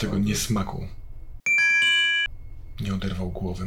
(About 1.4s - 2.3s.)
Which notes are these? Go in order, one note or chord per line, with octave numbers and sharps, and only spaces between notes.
D7
G#6
D7
F#7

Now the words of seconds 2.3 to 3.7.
nie oderwał głowy